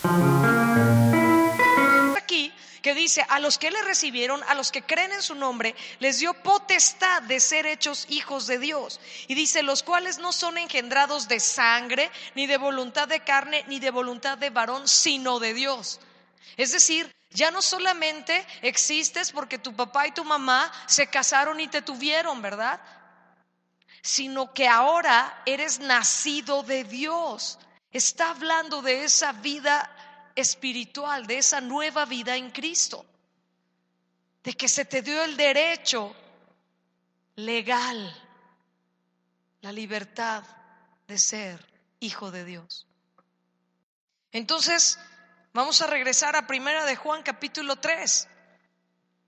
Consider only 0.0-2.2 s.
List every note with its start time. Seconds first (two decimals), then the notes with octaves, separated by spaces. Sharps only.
0.04 F3
0.21 C#3
0.43 A#3
0.76 A#2
1.13 E4
1.59 B4
1.77 C#4